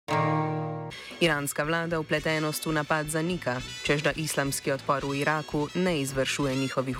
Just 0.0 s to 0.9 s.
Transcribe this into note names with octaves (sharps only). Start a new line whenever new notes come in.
A#2 D#3 A#3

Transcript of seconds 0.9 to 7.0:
Iranska vlada vpletenost v napad zanika, čež da islamski odpor v Iraku ne izvršuje njihovih